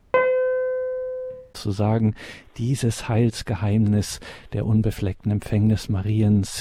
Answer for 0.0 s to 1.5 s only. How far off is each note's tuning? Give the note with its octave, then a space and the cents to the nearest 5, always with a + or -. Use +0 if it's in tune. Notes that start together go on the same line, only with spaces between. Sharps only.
C5 -40